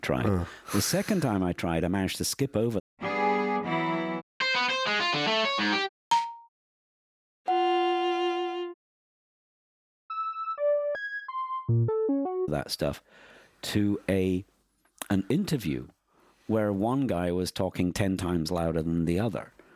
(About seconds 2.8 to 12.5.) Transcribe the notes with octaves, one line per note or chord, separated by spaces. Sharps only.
G3 B3 D4 G#4
E3 F#3 B3 E4
C5
B3
C5
G#3
F4
D3
A3
C#5
G#2
G4
A#5
F4 F#5
E6
D5
G#6
C6
A#2
A4
C#4
F#4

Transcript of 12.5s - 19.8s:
that stuff to a an interview where one guy was talking ten times louder than the other,